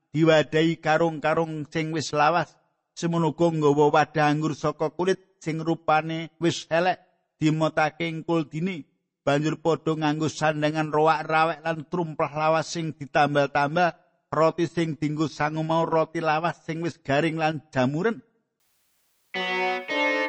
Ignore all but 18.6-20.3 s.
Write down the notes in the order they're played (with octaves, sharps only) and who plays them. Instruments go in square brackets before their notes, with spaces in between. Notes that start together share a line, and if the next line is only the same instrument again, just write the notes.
[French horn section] F#3 [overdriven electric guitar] B3
[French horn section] D4 A4 C5 [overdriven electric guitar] D#4